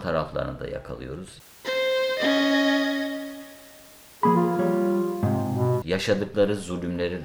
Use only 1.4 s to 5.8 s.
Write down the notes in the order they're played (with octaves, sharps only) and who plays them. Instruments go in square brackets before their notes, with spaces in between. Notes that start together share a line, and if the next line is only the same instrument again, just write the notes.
[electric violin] C5
C#4 D#5
[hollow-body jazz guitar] F3 A#3 B5 [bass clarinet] G#4
[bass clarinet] F4
[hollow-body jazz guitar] G3 C#5
G#2 C3
[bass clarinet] B2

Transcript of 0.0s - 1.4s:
taraflarını da yakalıyoruz.